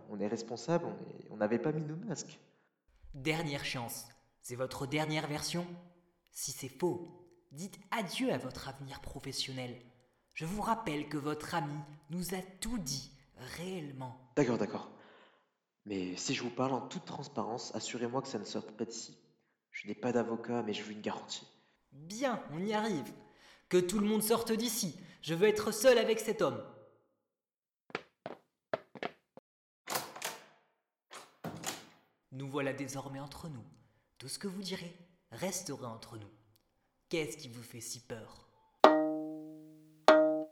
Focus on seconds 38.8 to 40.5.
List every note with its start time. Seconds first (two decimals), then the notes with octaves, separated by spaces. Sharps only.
38.84 D#3
40.08 D#3